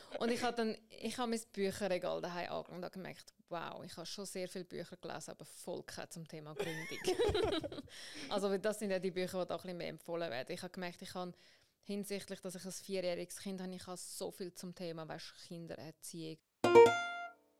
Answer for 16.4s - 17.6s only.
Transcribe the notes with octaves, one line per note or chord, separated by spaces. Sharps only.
F4
A#4
F5